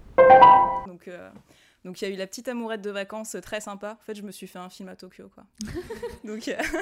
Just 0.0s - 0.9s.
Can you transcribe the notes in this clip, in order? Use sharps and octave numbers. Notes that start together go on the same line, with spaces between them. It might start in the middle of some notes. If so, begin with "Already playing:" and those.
C5
G5
B5